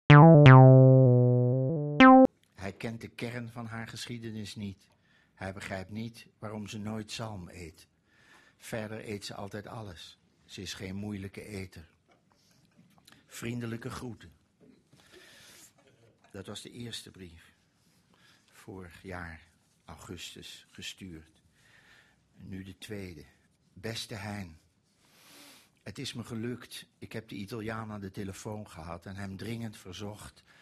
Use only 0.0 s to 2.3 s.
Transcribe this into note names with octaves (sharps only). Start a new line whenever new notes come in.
D3
E3
D3
C3
B2
C3
E3
D3
C4